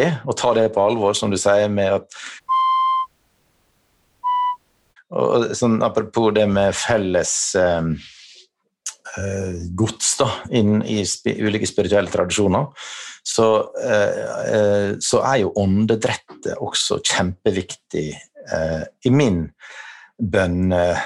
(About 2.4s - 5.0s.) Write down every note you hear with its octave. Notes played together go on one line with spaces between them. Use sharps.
C6
B5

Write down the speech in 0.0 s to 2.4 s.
det, og ta det på alvor, som du sier, med at,